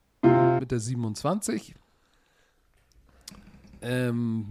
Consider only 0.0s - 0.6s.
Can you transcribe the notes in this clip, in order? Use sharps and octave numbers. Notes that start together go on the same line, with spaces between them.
C3 F4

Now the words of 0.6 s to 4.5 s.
mit der 27. Ähm,